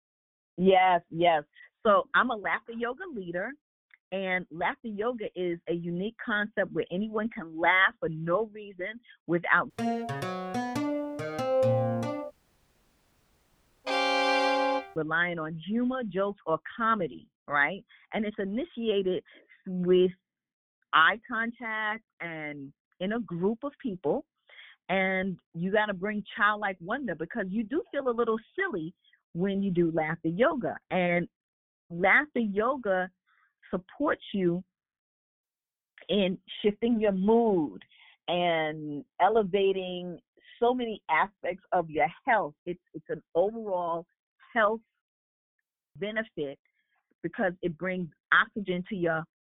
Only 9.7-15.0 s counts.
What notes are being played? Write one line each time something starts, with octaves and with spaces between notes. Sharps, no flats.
A#3
C#3
F#3
B3
D4
D#3
C4
A#2
D4
C#4 G4 C5 F5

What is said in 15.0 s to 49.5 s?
relying on humor, jokes, or comedy, right? And it's initiated with eye contact and in a group of people. And you got to bring childlike wonder because you do feel a little silly when you do laughter yoga. And laughter yoga supports you in shifting your mood and elevating so many aspects of your health. It's it's an overall health benefit because it brings oxygen to your